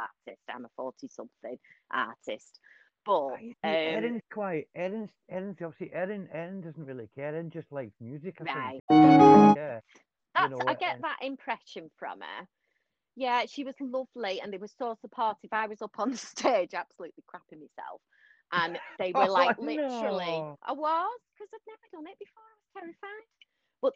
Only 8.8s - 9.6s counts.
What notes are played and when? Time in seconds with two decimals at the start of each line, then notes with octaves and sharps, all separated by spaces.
8.89 D#3 F#5
9.04 C#4 F#5
9.19 G#4 G#5
9.34 G#3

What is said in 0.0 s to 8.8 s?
artist. I'm a 40 something artist. But, um, Erin's quite. Erin's. Erin's obviously. Erin. Erin doesn't really care. Erin just likes music. I Right. think.